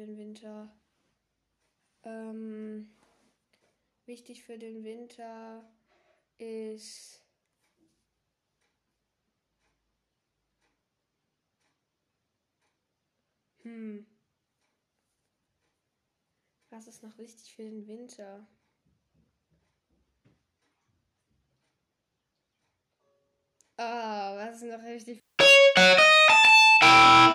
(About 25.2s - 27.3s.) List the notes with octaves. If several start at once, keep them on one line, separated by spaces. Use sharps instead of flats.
C#5
C#5 F#5
D#5
A5
A5
E4 G5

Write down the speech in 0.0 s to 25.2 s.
den Winter? Ähm, wichtig für den Winter ist Hm. Was ist noch wichtig für den Winter? Oh, was ist noch richtig